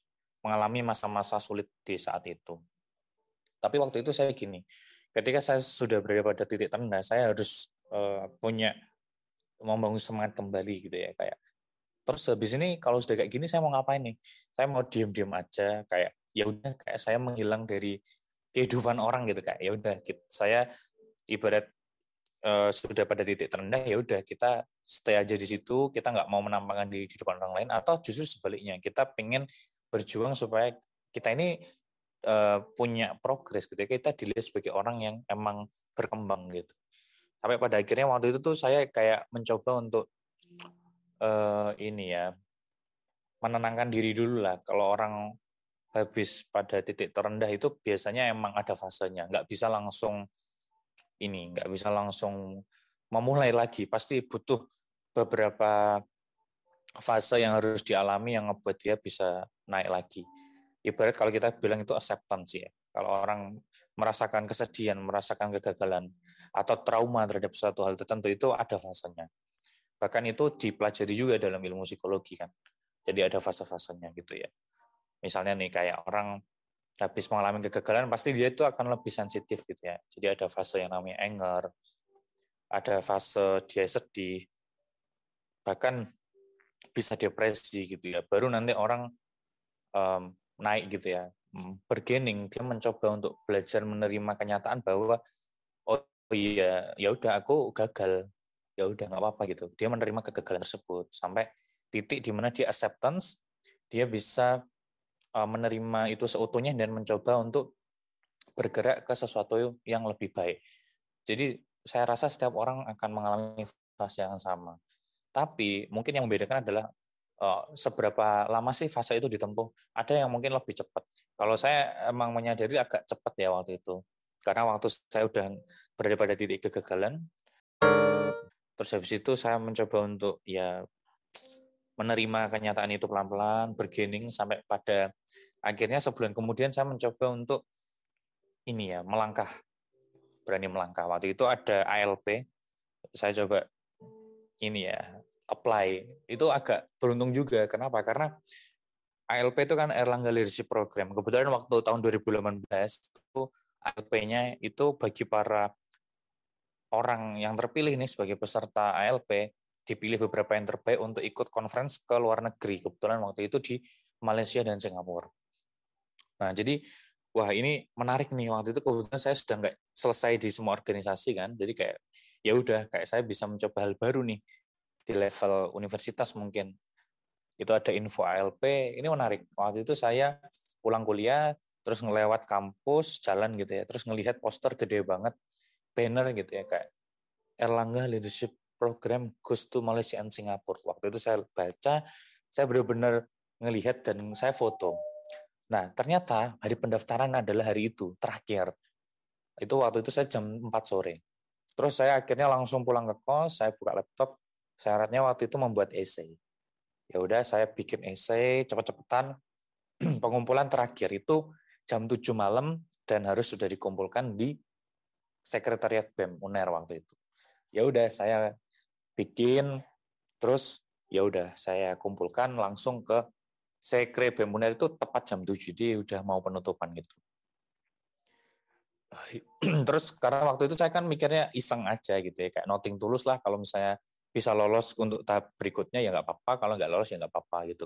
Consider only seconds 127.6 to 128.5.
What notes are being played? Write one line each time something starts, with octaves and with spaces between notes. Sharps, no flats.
G#2 D3 A#4 C#5 D5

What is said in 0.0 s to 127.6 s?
mengalami masa-masa sulit di saat itu. Tapi waktu itu saya gini, ketika saya sudah berada pada titik terendah, saya harus uh, punya membangun semangat kembali gitu ya kayak terus habis ini kalau sudah kayak gini saya mau ngapain nih saya mau diem-diem aja kayak ya udah kayak saya menghilang dari kehidupan orang gitu kayak ya udah saya ibarat uh, sudah pada titik terendah ya udah kita stay aja di situ kita nggak mau menampakkan diri di depan orang lain atau justru sebaliknya kita pengen berjuang supaya kita ini uh, punya progres gitu ya. kita dilihat sebagai orang yang emang berkembang gitu sampai pada akhirnya waktu itu tuh saya kayak mencoba untuk uh, ini ya menenangkan diri dulu lah kalau orang habis pada titik terendah itu biasanya emang ada fasenya nggak bisa langsung ini nggak bisa langsung memulai lagi pasti butuh beberapa fase yang harus dialami yang membuat dia bisa naik lagi. Ibarat kalau kita bilang itu acceptance ya. Kalau orang merasakan kesedihan, merasakan kegagalan, atau trauma terhadap suatu hal tertentu itu ada fasenya. Bahkan itu dipelajari juga dalam ilmu psikologi kan. Jadi ada fase-fasenya gitu ya. Misalnya nih kayak orang habis mengalami kegagalan pasti dia itu akan lebih sensitif gitu ya. Jadi ada fase yang namanya anger, ada fase dia sedih, bahkan bisa depresi gitu ya. Baru nanti orang um, naik gitu ya, bergening dia mencoba untuk belajar menerima kenyataan bahwa oh iya ya udah aku gagal ya udah nggak apa-apa gitu dia menerima kegagalan tersebut sampai titik di mana dia acceptance dia bisa uh, menerima itu seutuhnya dan mencoba untuk bergerak ke sesuatu yang lebih baik jadi saya rasa setiap orang akan mengalami fase yang sama tapi mungkin yang membedakan adalah uh, seberapa lama sih fase itu ditempuh. Ada yang mungkin lebih cepat. Kalau saya emang menyadari agak cepat ya waktu itu. Karena waktu saya udah berada pada titik kegagalan,